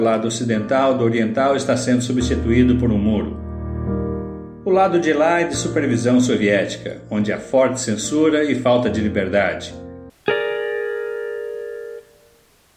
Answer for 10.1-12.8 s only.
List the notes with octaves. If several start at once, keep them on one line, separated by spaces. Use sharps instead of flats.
G#4 A#4 D5